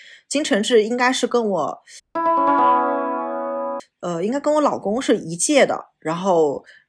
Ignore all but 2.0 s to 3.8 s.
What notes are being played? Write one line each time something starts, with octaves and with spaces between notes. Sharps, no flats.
E4
E4
C#4
C#4
B3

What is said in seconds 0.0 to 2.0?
金承志应该是跟我，